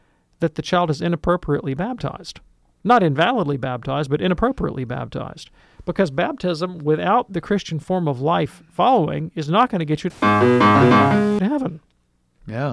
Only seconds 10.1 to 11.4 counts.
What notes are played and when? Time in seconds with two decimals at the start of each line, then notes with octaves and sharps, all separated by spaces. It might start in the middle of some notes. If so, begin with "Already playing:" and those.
10.22 G#2
10.41 B2
10.60 G#2
10.75 C#3
10.81 B2
10.91 G#2
11.00 C#3
11.11 G#3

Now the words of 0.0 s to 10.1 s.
that the child is inappropriately baptized. Not invalidly baptized, but inappropriately baptized. Because baptism without the Christian form of life following is not going to get you